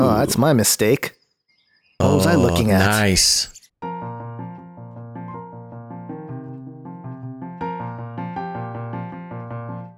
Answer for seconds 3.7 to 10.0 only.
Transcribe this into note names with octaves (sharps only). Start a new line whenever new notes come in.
F3 A#4 A#5
A#2
A#2
F3
F3
A#2
A#2
F3
C6
F3 A#4 A#5
A#2
A#2
F3
D#3
C3
C3
D#3
F3
C3
C3
F3
F3 A#4 A#5
A#2
A#2
F3
F3 G4 G5
A#2
A#2
F3
F3
A#2
A#2
F3